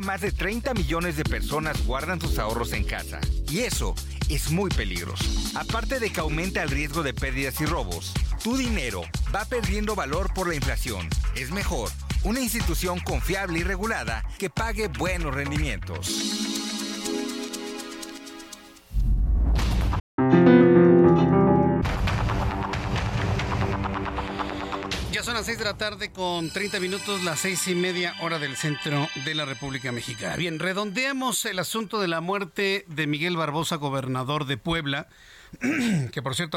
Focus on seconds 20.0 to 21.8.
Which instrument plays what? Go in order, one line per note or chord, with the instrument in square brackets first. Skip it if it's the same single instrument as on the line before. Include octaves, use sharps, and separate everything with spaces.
[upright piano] C3
F3
B3
B3
F3
C3
E2
C3
G3
E2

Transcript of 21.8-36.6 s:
Son las 6 de la tarde con 30 minutos, las seis y media hora del centro de la República Mexicana. Bien, redondeamos el asunto de la muerte de Miguel Barbosa, gobernador de Puebla, que por cierto